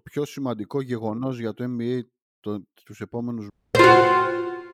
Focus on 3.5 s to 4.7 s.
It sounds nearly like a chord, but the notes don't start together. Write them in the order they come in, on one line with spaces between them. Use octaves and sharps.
C5 F4 F#4